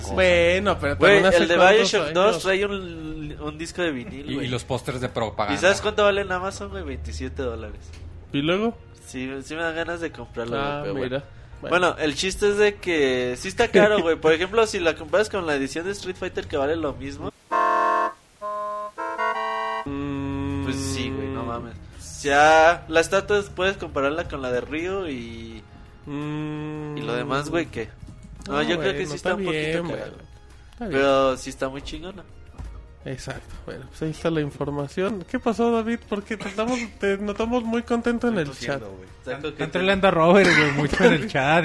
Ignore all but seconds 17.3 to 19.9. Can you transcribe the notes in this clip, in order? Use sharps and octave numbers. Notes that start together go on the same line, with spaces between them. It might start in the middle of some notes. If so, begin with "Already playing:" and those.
A3 D#4 F4 C5
G#3
E4 A4 A#4 C5
A3 B4 F5 A#5
A3 G5 A#5 B5